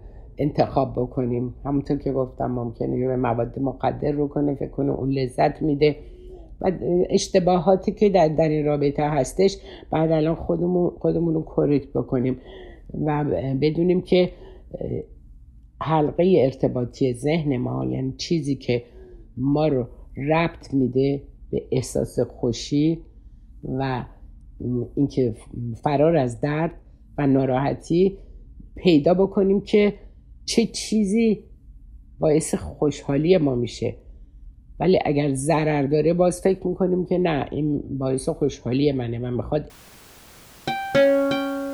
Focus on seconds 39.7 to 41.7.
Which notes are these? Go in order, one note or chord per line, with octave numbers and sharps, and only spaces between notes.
G5
C#4
G5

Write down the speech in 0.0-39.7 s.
انتخاب بکنیم. همونطور که گفتم ممکنه به مواد مقدر رو کنه فکر کنه اون لذت میده. و اشتباهاتی که در, در این رابطه هستش بعد الان خودمون, خودمون رو کورکت بکنیم و بدونیم که حلقه ارتباطی ذهن ما یعنی چیزی که ما رو ربط میده به احساس خوشی و اینکه فرار از درد و ناراحتی پیدا بکنیم که چه چیزی باعث خوشحالی ما میشه. ولی اگر ضرر داره باز فکر می‌کنیم که نه این باعث خوشحالی منه من می‌خواد